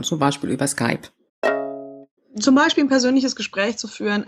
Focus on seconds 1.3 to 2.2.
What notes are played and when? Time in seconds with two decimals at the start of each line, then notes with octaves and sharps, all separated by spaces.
1.43 C#3 D#5 E5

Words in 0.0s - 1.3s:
zum Beispiel über Skype.